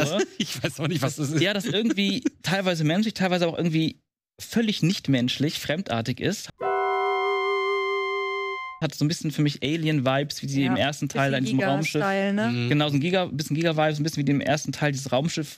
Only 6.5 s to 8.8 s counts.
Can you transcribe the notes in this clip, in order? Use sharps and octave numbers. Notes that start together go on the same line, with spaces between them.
G4 B4 E5 F#5 C6